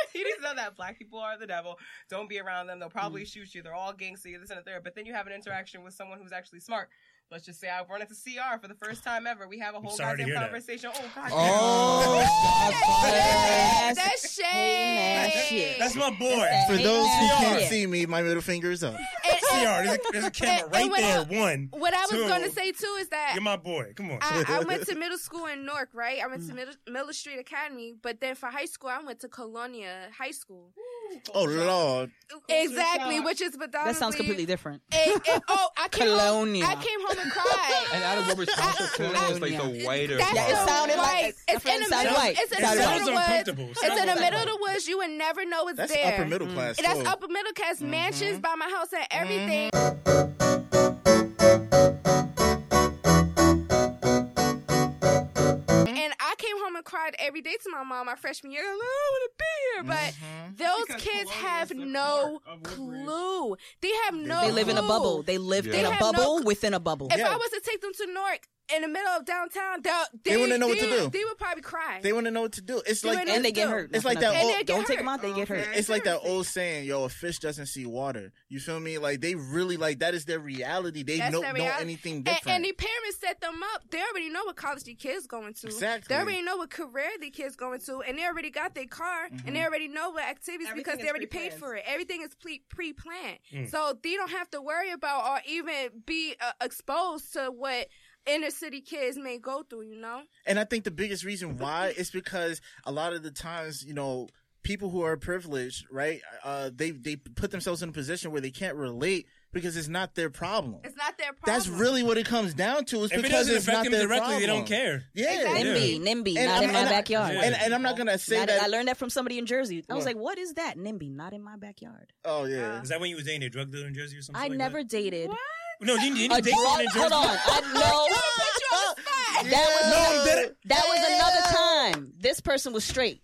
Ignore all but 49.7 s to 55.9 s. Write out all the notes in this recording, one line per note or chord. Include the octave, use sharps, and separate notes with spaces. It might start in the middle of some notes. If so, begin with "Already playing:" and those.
F#2 D3 B3
F#2 D3 B3
B2 F#3 D4
B2 F#3 D4
A2 F#3 A3 E4 A4
A2 F#3 A3 E4 A4
F#2 D3 F#3 B3
F#2 D3 F#3 B3
D2 D3 A3 F#4 B4
D2 D3 A3 F#4 B4
E2 E3 D4 F#4 B4
E2 E3 D4 F#4 B4
B1 B2 B3
B1 B2 B3
D3 B3 F#4
D3 B3 F#4
F#2 D3 B3
F#2 D3 B3
A2 E3 B3